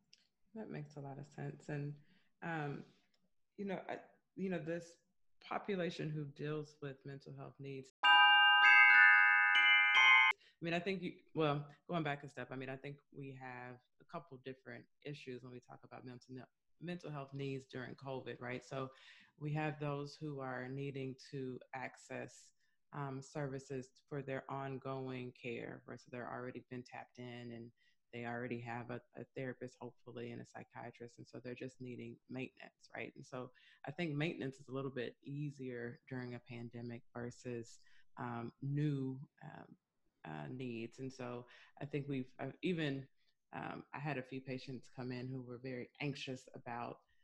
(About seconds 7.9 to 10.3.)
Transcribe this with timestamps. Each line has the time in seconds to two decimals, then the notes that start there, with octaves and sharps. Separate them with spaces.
8.03 G#5 B5 D#6 G6 D7 F7
8.62 D#6 G6 G#6 C7 C#7 E7
8.90 F#6 A6
9.55 C7 D7 F#7
9.95 A5 C6 C7 C#7 D#7 G7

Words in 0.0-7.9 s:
That makes a lot of sense. And, um, you know, I, you know, this population who deals with mental health needs.